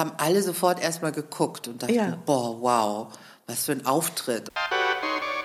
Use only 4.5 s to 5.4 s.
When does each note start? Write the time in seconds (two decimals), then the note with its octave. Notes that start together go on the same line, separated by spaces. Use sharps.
4.56 D#5 F5 G5 A5 C6
4.71 F#4 G4 A4 B4 C#5 F#5
5.03 D#4 C#5 C6
5.22 C#5 D5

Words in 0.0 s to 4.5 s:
haben alle sofort erstmal geguckt und dachten, ja. boah, wow was für ein Auftritt